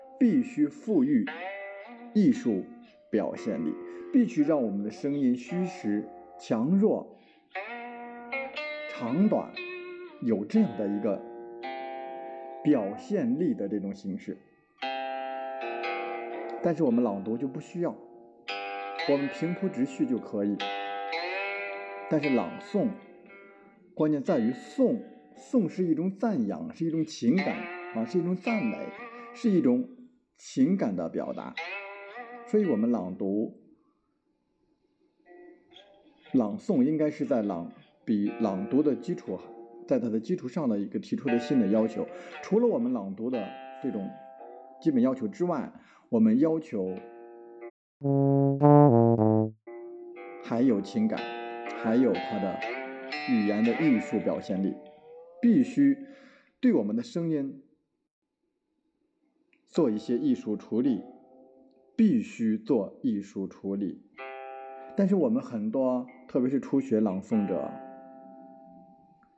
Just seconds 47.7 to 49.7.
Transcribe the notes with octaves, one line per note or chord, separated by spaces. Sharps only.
C#3
D3
A#2
A2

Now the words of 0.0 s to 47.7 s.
必须赋予艺术表现力，必须让我们的声音虚实、强弱、长短有这样的一个表现力的这种形式。但是我们朗读就不需要，我们平铺直叙就可以。但是朗诵，关键在于诵，诵是一种赞扬，是一种情感啊，是一种赞美，是一种情感的表达。所以我们朗读、朗诵应该是在朗比朗读的基础，在它的基础上的一个提出的新的要求。除了我们朗读的这种。基本要求之外，我们要求